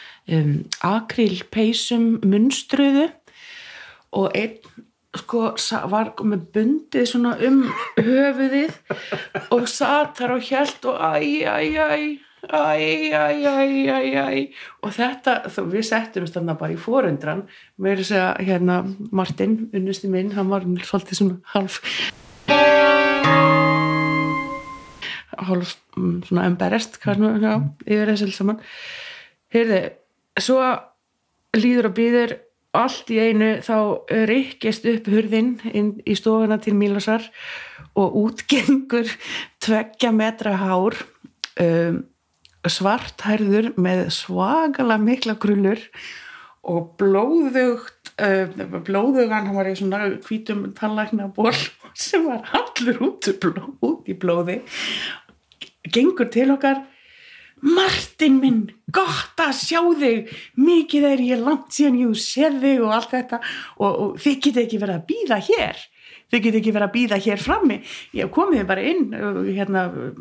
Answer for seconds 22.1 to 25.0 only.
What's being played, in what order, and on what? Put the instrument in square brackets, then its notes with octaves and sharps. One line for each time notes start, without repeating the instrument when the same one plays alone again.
[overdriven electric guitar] C#4 [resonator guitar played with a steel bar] D4 [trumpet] G4
[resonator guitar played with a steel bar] D#3 [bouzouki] C#5 [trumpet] C6